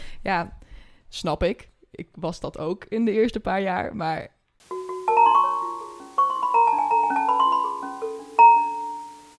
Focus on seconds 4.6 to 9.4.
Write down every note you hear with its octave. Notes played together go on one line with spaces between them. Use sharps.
F#4
F#4
A#4 A5
A#5
D#4 C6
C#6
C#5
F4
G#4
C#4
C5 C#6
C6
E4
B5
A#4 A#5
A5
D4
G#5
A4 A#5
G#5
C#4
A5
B4 B5
C6
F4
B5
G#4
C#4
A4
D4
A4 A#5
D4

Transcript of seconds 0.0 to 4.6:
Ja, snap ik. Ik was dat ook in de eerste paar jaar, maar